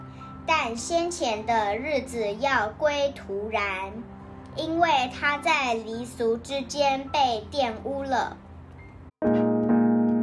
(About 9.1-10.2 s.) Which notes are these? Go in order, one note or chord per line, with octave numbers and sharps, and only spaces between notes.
A#2 G#3 D#4
A#2 G#3 D#4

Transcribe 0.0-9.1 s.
但先前的日子要归徒然。因为他在离俗之间被玷污了。